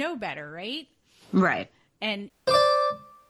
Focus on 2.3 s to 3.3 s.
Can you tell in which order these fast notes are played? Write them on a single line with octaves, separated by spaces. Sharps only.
C5 D6 D5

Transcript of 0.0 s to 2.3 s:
know better, right? Right. And